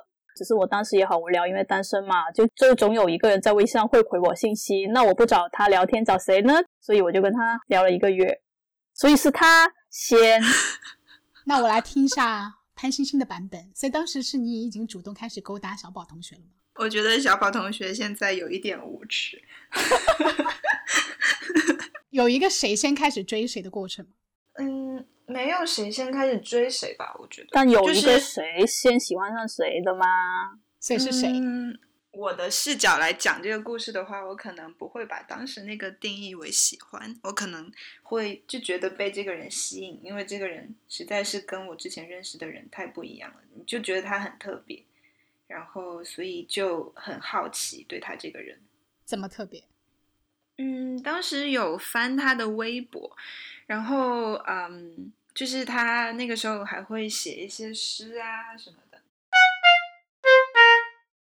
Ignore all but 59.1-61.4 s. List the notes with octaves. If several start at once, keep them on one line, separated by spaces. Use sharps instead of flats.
F#5
F5
C5
A#4